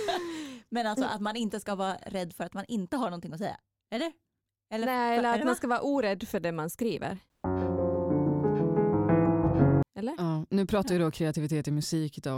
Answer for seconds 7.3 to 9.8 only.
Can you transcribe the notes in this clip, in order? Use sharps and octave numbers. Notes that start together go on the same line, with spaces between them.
F#2
F3
F3
F3
D3
D3
G#3
E3
G#3
G#2
E3
E3
F#1
C#3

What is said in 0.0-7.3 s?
men alltså att man inte ska vara rädd för att man inte har någonting att säga. Eller? Eller, Nej, eller att man ska vara orädd för det man skriver.